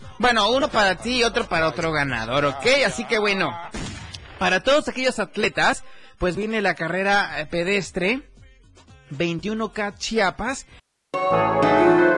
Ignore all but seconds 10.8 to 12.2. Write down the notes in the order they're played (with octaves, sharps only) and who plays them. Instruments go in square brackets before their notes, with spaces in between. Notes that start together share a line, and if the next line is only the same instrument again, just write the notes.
[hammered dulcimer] F#3 [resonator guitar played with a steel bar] C#5
[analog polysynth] A1 E3 G#4 [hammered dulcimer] A2 A4
[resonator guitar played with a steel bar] F#3 A3 D#4
[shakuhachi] F4
[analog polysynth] B4 C5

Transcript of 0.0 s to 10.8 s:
Bueno, uno para ti y otro para otro ganador, ¿ok? Así que bueno, para todos aquellos atletas, pues viene la carrera eh, pedestre 21K Chiapas,